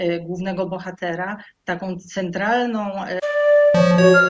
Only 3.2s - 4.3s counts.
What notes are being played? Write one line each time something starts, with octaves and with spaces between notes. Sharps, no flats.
D5
F3 C#5
F#4 C#5
F6